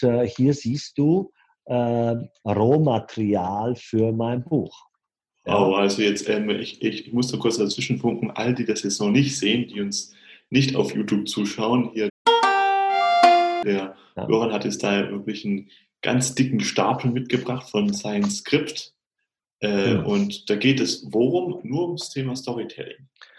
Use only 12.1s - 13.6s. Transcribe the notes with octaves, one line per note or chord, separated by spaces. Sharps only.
A#4
G4
F5
F4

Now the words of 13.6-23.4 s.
der ja. Johann hat jetzt da wirklich einen ganz dicken Stapel mitgebracht von seinem Skript. Äh, ja. Und da geht es worum? Nur ums Thema Storytelling.